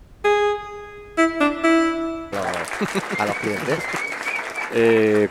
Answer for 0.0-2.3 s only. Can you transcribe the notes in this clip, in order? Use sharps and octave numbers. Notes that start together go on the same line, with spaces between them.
G#4
E4
D4
E4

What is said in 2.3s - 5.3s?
los, a los clientes. Eh,